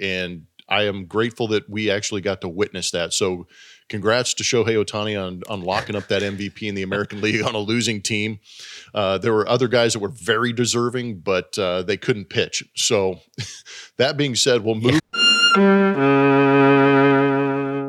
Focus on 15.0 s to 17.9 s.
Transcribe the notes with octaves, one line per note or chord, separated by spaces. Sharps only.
F6
G3
C#3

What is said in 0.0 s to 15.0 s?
And I am grateful that we actually got to witness that. So congrats to Shohei Ohtani on, on locking up that MVP in the American League on a losing team. Uh, there were other guys that were very deserving, but uh, they couldn't pitch. So, that being said, we'll move yeah.